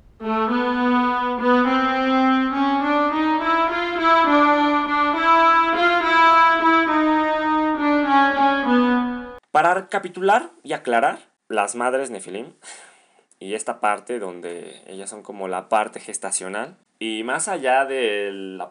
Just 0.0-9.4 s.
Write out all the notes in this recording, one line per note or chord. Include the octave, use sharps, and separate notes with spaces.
A3
B3
B3
C4
C#4
D4
D#4
E4
F4
E4
D4
D4
E4
F4
E4
E4
D#4
D4
C#4
C#4
B3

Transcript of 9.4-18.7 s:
Para recapitular y aclarar, las madres Nefilim y esta parte donde ellas son como la parte gestacional y más allá de la